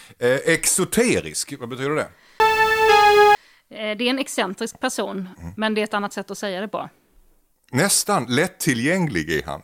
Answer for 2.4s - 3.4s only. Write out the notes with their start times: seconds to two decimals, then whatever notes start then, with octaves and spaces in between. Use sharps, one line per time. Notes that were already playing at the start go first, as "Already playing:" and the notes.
Already playing: A4 A5
2.88 G#4 G#5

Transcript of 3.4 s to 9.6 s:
Det är en excentrisk person, Mm. men det är ett annat sätt att säga det på. Nästan lättillgänglig är han.